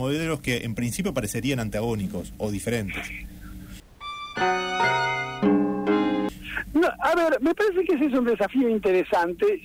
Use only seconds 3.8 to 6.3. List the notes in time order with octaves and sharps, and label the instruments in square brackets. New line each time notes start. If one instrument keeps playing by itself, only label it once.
[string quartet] D6
[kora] F#3 C4 D4 [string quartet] F#5 D#6 F#6
[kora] C3 A#4 [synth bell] A#5 C7
[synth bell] G3 D4 [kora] G#3
[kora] G#2 C5 [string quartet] C4 G#4